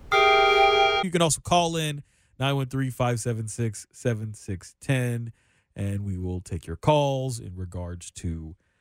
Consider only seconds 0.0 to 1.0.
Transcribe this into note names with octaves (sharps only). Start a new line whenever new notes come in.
G4 G#4 A#4 E5 G5 D#6 F6 C7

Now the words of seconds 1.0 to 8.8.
You can also call in 913 576 7610, and we will take your calls in regards to